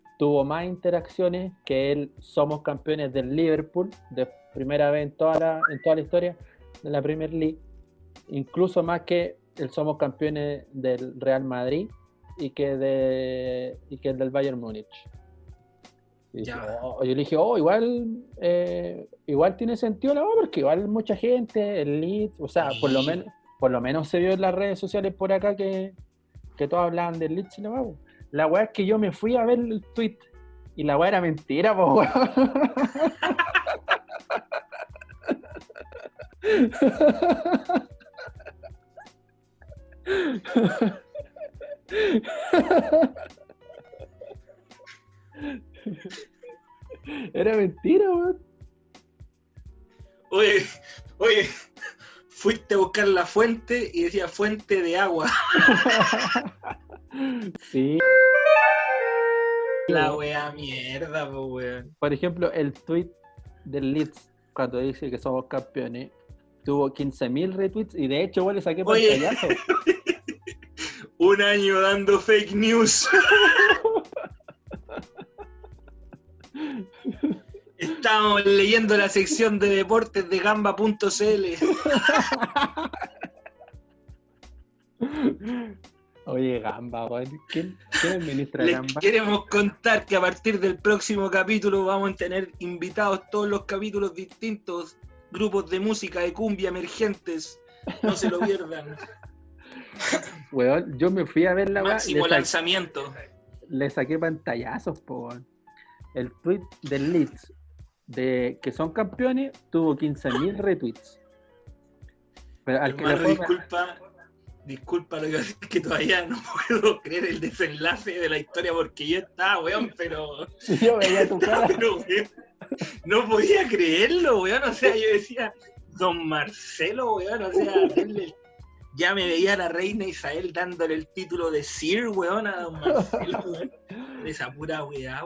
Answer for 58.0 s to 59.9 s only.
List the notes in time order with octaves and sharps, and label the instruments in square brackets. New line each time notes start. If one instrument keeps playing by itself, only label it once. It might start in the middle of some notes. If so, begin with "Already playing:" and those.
Already playing: [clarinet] C5
D5
D#5
A5
F#5
G5
G5
C5
A#4
A#4
C5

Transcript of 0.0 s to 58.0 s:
tuvo más interacciones que el Somos Campeones del Liverpool, de primera vez en toda la, en toda la historia de la Premier League, incluso más que el Somos Campeones del Real Madrid y que, de, y que el del Bayern Múnich. Y dije, Ya. oh, yo le dije, oh, igual, eh, igual tiene sentido la weá, porque igual mucha gente, el Leeds, o sea, por lo menos, por lo menos se vio en las redes sociales por acá que, que todos hablaban del Leeds y la weá. La weá es que yo me fui a ver el tweet y la weá era mentira, po. Era mentira, weón. Oye, oye, fuiste a buscar la fuente y decía fuente de agua. Sí,